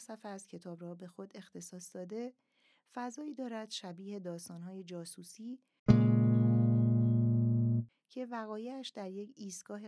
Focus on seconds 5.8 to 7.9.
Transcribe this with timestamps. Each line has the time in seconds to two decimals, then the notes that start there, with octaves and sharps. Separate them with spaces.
5.88 A#2 C#3 G#3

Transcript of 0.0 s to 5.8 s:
صفحه از کتاب را به خود اختصاص داده، فضایی دارد شبیه داستانهای جاسوسی